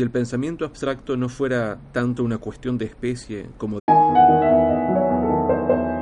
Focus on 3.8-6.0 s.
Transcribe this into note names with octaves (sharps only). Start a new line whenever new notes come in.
D#3 G#5
E2
F#5
D#3
E5
E2
E2 D#5
F#3
C#5
E2
A4
D#3
E2 C5
E2 C5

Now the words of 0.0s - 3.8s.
el pensamiento abstracto no fuera tanto una cuestión de especie como